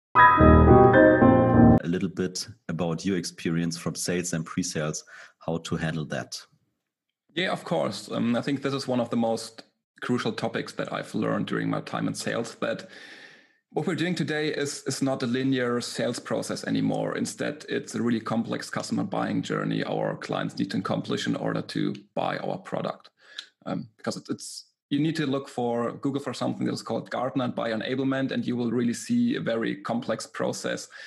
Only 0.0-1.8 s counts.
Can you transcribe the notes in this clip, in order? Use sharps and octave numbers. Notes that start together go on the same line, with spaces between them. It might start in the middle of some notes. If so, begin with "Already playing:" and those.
B5 D#6 E6 G6 G#6 A#6
D#1 D#4
B2 F#4 G4
D#4 C5 G6 A6
A#1 C4 F4
A#1 D#2